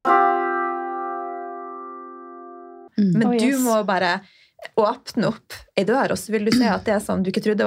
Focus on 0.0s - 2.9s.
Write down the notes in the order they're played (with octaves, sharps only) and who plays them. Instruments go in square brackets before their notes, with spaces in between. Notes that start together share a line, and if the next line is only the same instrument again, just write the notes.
[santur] C4 F4 G4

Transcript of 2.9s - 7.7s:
Mm. Men oh, yes. du må bare åpne opp ei dør, og så vil du se at det som du ikke trodde